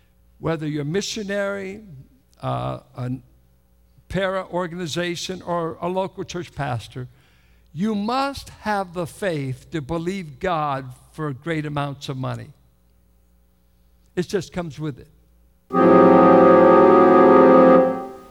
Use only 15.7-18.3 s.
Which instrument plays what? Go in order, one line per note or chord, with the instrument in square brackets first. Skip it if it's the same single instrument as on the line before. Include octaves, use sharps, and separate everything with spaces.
[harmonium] A2 F3 F#3 C4 G4 G#4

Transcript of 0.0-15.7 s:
whether you're a missionary, uh, a para organization, or a local church pastor, you must have the faith to believe God for great amounts of money. It just comes with it.